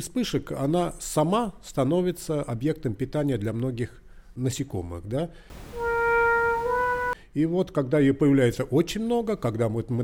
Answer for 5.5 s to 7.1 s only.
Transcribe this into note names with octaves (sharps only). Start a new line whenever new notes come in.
A#4
B4